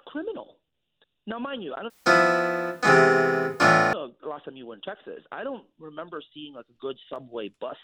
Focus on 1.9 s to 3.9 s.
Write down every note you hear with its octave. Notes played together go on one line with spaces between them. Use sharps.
F3 B3 E4
C3 E3 G#3 B3
A2 E3 B3 D4 F4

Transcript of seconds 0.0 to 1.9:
criminal. Now, mind you, I don't